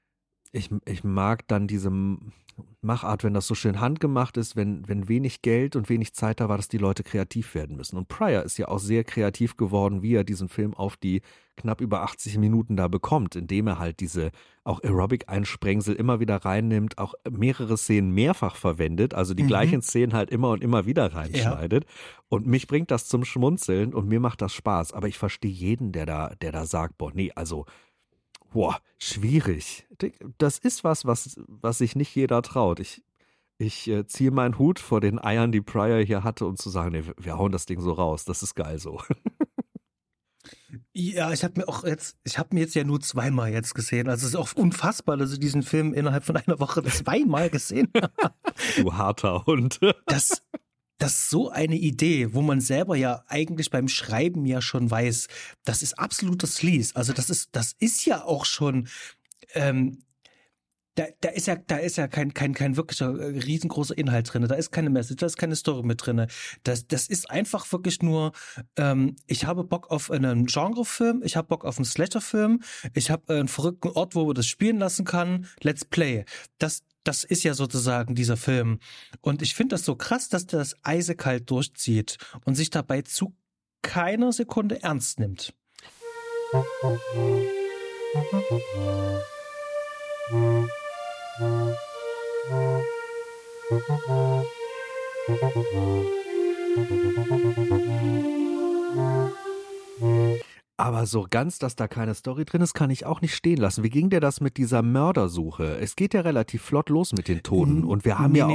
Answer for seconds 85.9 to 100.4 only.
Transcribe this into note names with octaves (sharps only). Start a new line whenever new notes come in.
A#4
C3 C5
C3
A#2
A#2 G4
A#4
D3 C5
G3
A#2
G2 D5
D5
A#2 D5
F5
A#2 D5
A#4
C3 A#4
A#4
A#2
D3
C3
C5
A#4
A#2
C3
A#2
G2 G4
F4
A#2
G2
G2
A#2
C3
A#2
A#2
G2
A#2 D4
F4
C3 G4
A#2 A#4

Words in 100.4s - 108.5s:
Aber so ganz, dass da keine Story drin ist, kann ich auch nicht stehen lassen. Wie ging dir das mit dieser Mördersuche? Es geht ja relativ flott los mit den Toten und wir haben nee, ja nee,